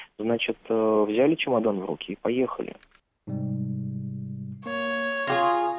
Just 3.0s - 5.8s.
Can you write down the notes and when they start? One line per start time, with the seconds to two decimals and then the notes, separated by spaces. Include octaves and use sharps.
3.27 G#2 C3 G3
4.66 A#3 C#5
5.27 F4 G4 G#4 C#6 A#6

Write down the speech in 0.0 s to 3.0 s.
Значит, э, взяли чемодан в руки и поехали.